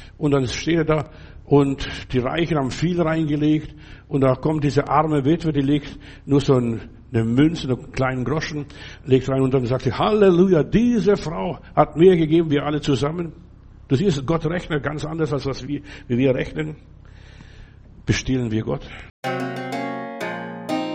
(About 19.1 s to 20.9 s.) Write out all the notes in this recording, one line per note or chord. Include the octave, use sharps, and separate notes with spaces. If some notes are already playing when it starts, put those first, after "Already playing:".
C3 F#3 C4
A#3
C4
A#3 C#4
A#2 F3 G#3
C4 D#4